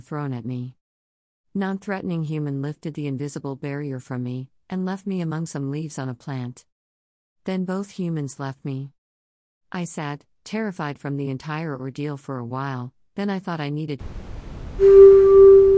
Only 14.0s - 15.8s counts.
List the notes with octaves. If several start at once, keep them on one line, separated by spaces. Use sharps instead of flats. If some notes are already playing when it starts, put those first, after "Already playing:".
G4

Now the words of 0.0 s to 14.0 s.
thrown at me. Non threatening human lifted the invisible barrier from me and left me among some leaves on a plant. Then both humans left me. I sat, terrified from the entire ordeal for a while, then I thought I needed